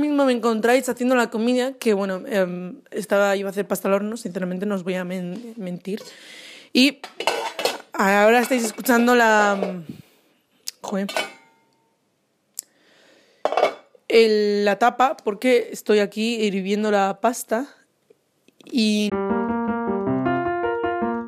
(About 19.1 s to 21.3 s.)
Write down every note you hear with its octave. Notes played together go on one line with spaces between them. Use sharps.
G3
A#3
A#3
A#3
G3
C3
F4
F4
A#4
F4
A#3